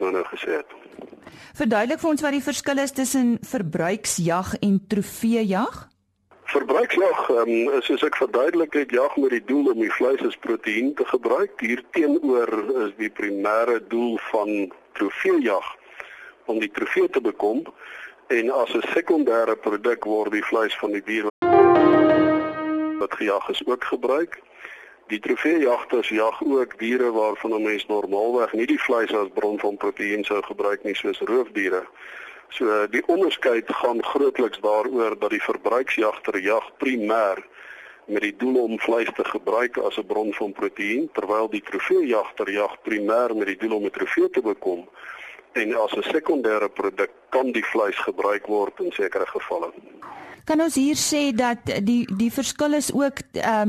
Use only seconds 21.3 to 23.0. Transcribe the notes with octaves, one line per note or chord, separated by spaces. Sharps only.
F4
G4
F4
D#4
D#4
D#4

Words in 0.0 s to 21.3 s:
nou nou gesê het. Verduidelik vir ons wat die verskil is tussen verbruiksjag en trofeejag? Verbruiksjag um, is soos ek verduidelik het, jag met die doel om die vleis as proteïen te gebruik. Hierteenoor is die primêre doel van trofeejag om die trofee te bekom en as 'n sekondêre produk word die vleis van die dier